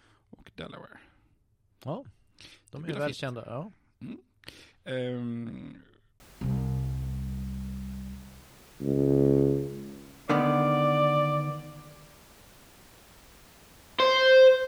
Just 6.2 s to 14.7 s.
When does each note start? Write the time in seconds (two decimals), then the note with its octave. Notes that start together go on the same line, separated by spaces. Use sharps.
6.41 C2 G3
8.81 C#2
10.29 D3 D#3 B3 D5
14.00 C5